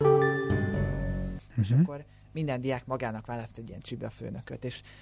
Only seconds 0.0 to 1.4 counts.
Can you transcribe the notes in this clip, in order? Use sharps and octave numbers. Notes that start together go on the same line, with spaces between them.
C#3 G4 A4
A6
G2 B2 G#3
F#1 F#3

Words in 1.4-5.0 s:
Uh-huh. És akkor minden diák magának választ egy ilyen Csibe főnököt, és